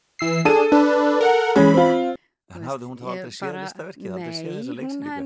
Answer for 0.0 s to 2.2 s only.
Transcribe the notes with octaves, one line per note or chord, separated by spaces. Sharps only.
E3 E6 C7
D4 G#4 A4 D#7
D4 B4
A#4 F#5
E3 G#3 C#4 B5
C4 F4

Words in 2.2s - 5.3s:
Veist, hafði hún þá ég aldrei séð bara- listaverkið, aldrei séð þessa Nei, hún hafði